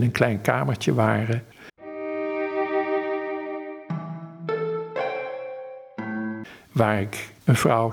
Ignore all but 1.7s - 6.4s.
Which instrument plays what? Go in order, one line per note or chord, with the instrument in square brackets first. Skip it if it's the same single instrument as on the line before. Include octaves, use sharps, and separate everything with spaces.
[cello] D#4 G4
[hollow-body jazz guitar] E3
A4
C5 C#5 F#5 G5
A2